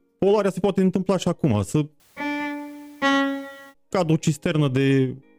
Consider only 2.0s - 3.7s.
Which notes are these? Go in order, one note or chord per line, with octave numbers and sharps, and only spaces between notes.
D4
C#4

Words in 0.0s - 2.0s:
poluarea se poate întâmpla și acum, să